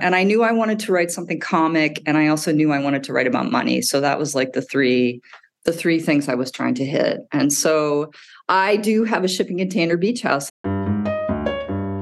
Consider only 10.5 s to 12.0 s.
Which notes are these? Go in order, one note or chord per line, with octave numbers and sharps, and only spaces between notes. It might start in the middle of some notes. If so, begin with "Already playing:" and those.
G2
G#2
D#5
D2
C#5
G2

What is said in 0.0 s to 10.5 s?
and I knew I wanted to write something comic, and I also knew I wanted to write about money. So that was like the three the three things I was trying to hit. And so I do have a shipping container beach house